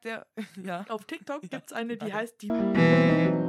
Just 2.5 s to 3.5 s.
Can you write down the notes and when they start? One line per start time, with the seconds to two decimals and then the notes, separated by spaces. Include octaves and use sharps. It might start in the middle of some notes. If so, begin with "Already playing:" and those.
Already playing: A#3 E4
2.59 G3
2.75 B2 E3
2.92 C4
3.08 D#4
3.25 F#3